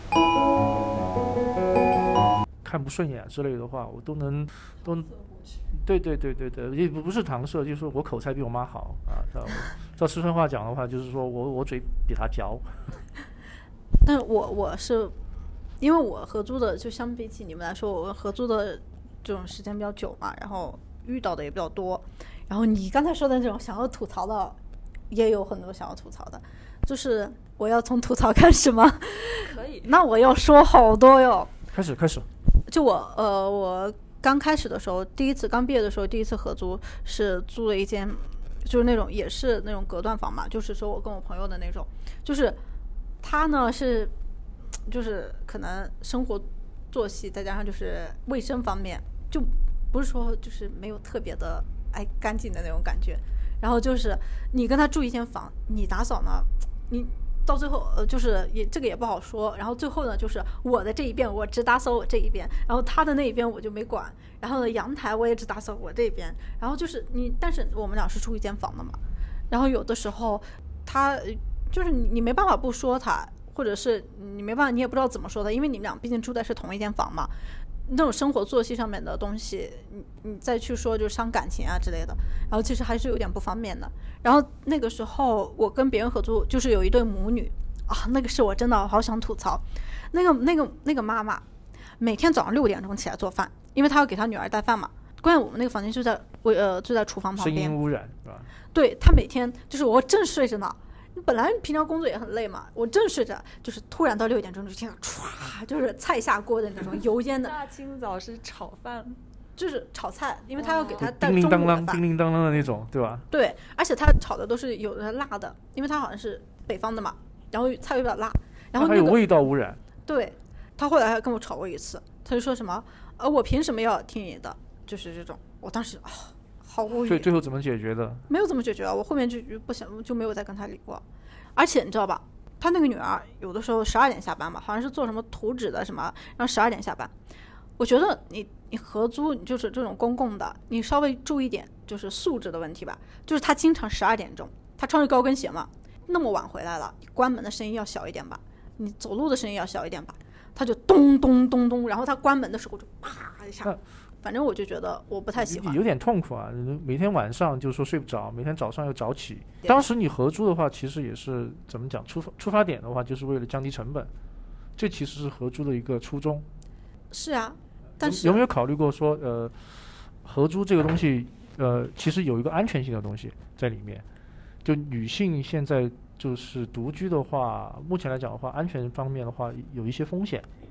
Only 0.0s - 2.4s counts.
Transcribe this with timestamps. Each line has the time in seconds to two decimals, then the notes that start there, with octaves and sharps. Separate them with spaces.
0.12 G#5
0.16 E4 B5
0.36 C#4
0.56 G#2
0.76 C#4
0.96 F#2
1.16 B3
1.36 B3
1.56 F#3
1.76 B3 G#5
1.93 F#3 G#5
2.15 G#2 B5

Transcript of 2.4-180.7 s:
看不顺眼之类的话，我都能都对对对对对，也不不是搪塞，就是说我口才比我妈好啊。照照四川话讲的话，就是说我我嘴比她嚼。但是我我是，因为我合租的就相比起你们来说，我合租的这种时间比较久嘛，然后遇到的也比较多。然后你刚才说的那种想要吐槽的，也有很多想要吐槽的，就是我要从吐槽开始吗？可以。那我要说好多哟。开始开始，就我呃，我刚开始的时候，第一次刚毕业的时候，第一次合租是租了一间，就是那种也是那种隔断房嘛，就是说我跟我朋友的那种，就是他呢是，就是可能生活作息再加上就是卫生方面，就不是说就是没有特别的爱干净的那种感觉，然后就是你跟他住一间房，你打扫呢，你。到最后，呃，就是也这个也不好说。然后最后呢，就是我的这一边我只打扫我这一边，然后他的那一边我就没管。然后呢，阳台我也只打扫我这边。然后就是你，但是我们俩是住一间房的嘛。然后有的时候他就是你，你没办法不说他，或者是你没办法，你也不知道怎么说他，因为你们俩毕竟住的是同一间房嘛。那种生活作息上面的东西，你你再去说就伤感情啊之类的，然后其实还是有点不方便的。然后那个时候我跟别人合租，就是有一对母女啊，那个是我真的好想吐槽，那个那个那个妈妈每天早上六点钟起来做饭，因为她要给她女儿带饭嘛。关键我们那个房间就在我呃就在厨房旁边声音，污染是吧？对她每天就是我正睡着呢，本来平常工作也很累嘛，我正睡着，就是突然到六点钟就听到歘，就是菜下锅的那种油烟的，大清早是炒饭，就是炒菜，因为他要给他带叮铃当啷、叮。铃当啷的那种，对吧？对，而且他炒的都是有的辣的，因为他好像是北方的嘛，然后菜又比较辣，然后那个还有味道污染。对，他后来还跟我吵过一次，他就说什么，呃，我凭什么要听你的？就是这种，我当时啊、好无语，最最后怎么解决的？没有怎么解决啊，我后面就就不想就没有再跟他理过，而且你知道吧，他那个女儿有的时候十二点下班嘛，好像是做什么图纸的什么，然后十二点下班。我觉得你你合租，你就是这种公共的，你稍微注意点就是素质的问题吧。就是他经常十二点钟，他穿着高跟鞋嘛，那么晚回来了，你关门的声音要小一点吧，你走路的声音要小一点吧。他就咚咚咚咚，然后他关门的时候就啪一下那，反正我就觉得我不太喜欢。有点痛苦啊！每天晚上就说睡不着，每天早上又早起。当时你合租的话，其实也是怎么讲？出发出发点的话，就是为了降低成本，这其实是合租的一个初衷。是啊，但是有有没有考虑过说，呃，合租这个东西，呃，其实有一个安全性的东西在里面。就女性现在就是独居的话，目前来讲的话，安全方面的话有一些风险。